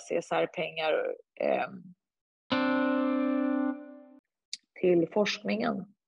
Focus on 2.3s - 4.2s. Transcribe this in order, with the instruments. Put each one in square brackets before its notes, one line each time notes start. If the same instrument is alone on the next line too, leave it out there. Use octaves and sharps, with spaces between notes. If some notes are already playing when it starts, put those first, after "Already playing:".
[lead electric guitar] C4 D4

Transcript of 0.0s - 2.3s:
CSR-pengar eh,